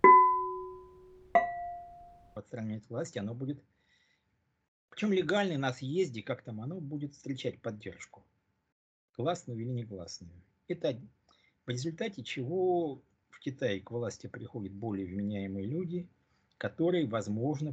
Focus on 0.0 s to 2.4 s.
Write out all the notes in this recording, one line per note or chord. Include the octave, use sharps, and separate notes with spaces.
F#4
F5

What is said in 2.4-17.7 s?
отстранению от власти, оно будет, причем легальный на съезде, как там, оно будет встречать поддержку, гласную или негласную. Это в результате чего в Китае к власти приходят более вменяемые люди, которые, возможно,